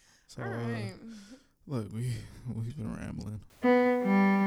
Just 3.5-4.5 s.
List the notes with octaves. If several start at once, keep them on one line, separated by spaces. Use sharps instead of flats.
B3
G3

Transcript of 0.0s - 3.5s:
So, All uh. Look, we we've been rambling